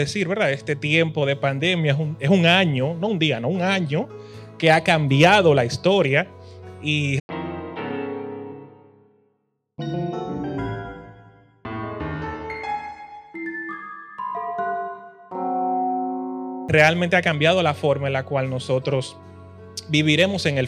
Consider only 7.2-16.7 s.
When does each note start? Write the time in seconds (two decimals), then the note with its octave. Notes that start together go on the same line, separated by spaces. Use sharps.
7.29 F2 D#3 E4 C5 A#5
7.76 G#2 C#3 B3 A4 A#4 G5
9.78 D2 E3 F4 F#6 A#6
9.94 F3
10.12 A#3 F#4 A4
10.25 C#2 F#2 D3
10.43 C#3 G3 G5 G6
10.58 A1 B4 F5 G#6
11.65 A2
11.82 G#3
12.00 D#2
12.22 A4
12.50 C7
12.63 G#5
13.34 E4 C7
13.46 A6
13.69 D6 D#6 G#6
14.18 B5 C6
14.35 A4 F5
14.58 G4 F5 C6 F#6
15.31 F#3 C4